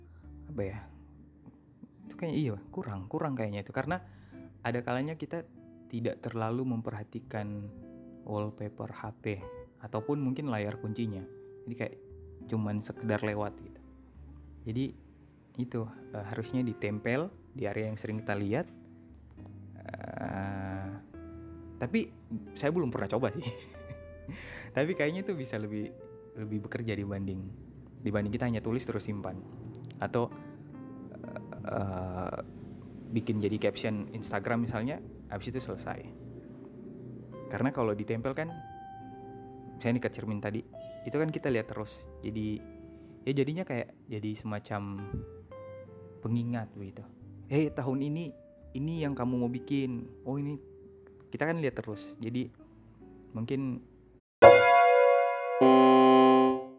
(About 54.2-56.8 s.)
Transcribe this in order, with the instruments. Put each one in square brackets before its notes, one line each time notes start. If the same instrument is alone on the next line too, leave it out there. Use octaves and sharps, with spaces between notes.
[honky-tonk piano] B4 C#5 F5
[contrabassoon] C3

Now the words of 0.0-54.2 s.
apa ya itu kayaknya iya kurang kurang kayaknya itu. Karena ada kalanya kita tidak terlalu memperhatikan wallpaper HP ataupun mungkin layar kuncinya. Jadi kayak cuman sekedar lewat gitu. Jadi itu uh, harusnya ditempel di area yang sering kita lihat. Uh, tapi saya belum pernah coba sih. Tapi kayaknya itu bisa lebih lebih bekerja dibanding dibanding kita hanya tulis terus simpan. Atau uh, bikin jadi caption Instagram misalnya habis itu selesai. Karena kalau ditempel kan saya ke cermin tadi itu kan kita lihat terus. Jadi ya jadinya kayak jadi semacam pengingat begitu. Eh hey, tahun ini ini yang kamu mau bikin. Oh ini kita kan lihat terus. Jadi mungkin